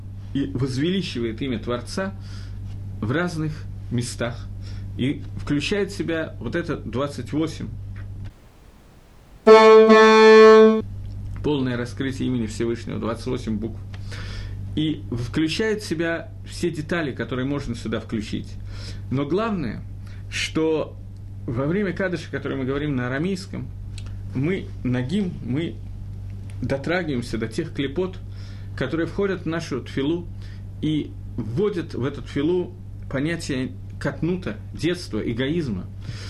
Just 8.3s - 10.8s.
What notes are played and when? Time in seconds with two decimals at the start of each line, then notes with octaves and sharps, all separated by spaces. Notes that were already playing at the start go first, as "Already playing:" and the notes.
9.47 A3
9.88 A3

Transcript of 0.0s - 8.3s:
и возвеличивает имя Творца в разных местах и включает в себя вот это 28,